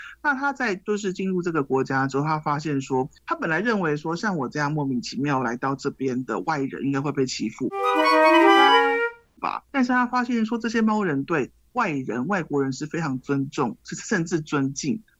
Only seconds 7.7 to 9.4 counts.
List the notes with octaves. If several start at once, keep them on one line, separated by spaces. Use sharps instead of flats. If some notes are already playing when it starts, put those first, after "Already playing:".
Already playing: G4
B4 D#6
D#4 B5
C#6
D#4
E4 C#6
B5
G4 A#5
B5
C#4
A#4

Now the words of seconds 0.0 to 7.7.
那他在就是进入这个国家之后，他发现说，他本来认为说像我这样莫名其妙来到这边的外人应该会被欺负。